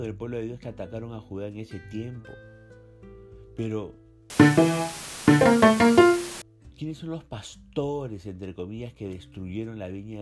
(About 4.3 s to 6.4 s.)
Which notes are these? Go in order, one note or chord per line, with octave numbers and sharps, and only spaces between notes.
D3
E3
D3
C4
A#3
A3
A#3
F4